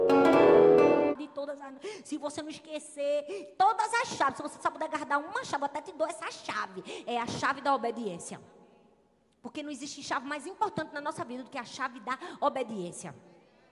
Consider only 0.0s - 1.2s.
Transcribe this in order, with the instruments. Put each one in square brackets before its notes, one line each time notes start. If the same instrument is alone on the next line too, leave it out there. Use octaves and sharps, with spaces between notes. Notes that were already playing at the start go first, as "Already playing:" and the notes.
Already playing: [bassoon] F#2
[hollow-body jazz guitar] C#4
E4
[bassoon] E2 [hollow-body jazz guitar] D4
[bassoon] F#2 [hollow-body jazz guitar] D4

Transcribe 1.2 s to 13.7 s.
de todas as. Se você não esquecer todas as chaves, se você só puder guardar uma chave, até te dou essa chave. É a chave da obediência. Porque não existe chave mais importante na nossa vida do que a chave da obediência.